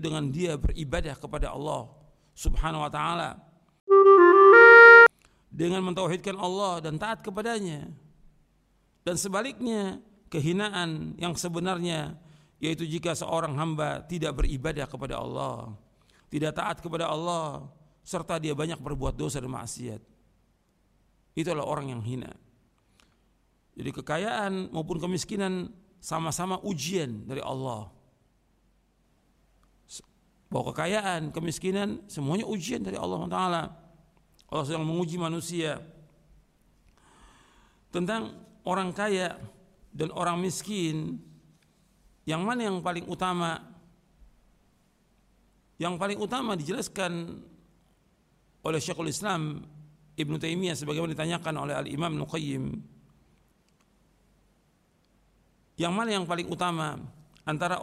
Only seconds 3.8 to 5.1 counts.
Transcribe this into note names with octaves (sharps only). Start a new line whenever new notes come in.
G4
G4
F4
G4
A#4